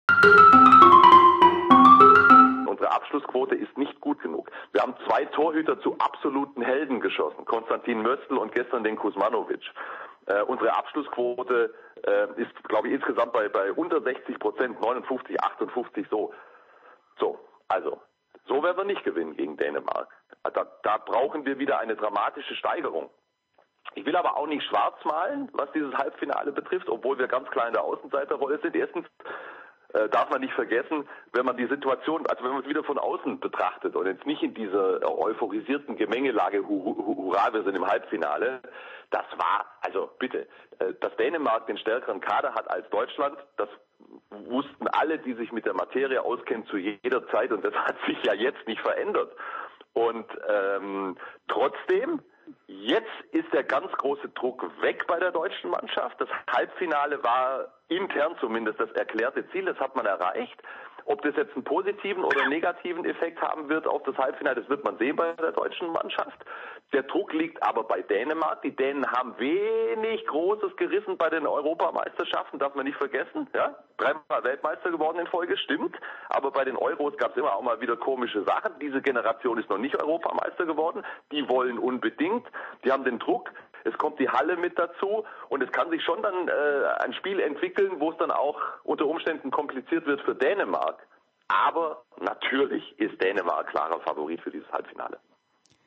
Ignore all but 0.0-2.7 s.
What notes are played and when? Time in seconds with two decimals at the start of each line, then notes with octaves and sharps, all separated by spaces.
0.09 F6
0.23 G#4 F6
0.38 E6
0.53 C4 E6
0.66 D#6
0.72 E6
0.82 F4 C#6
0.92 C6
1.04 B5
1.12 F4 C6
1.42 F4 B5
1.70 C4 C#6
1.85 D6
2.00 G#4 E6
2.15 F6
2.30 C4 E6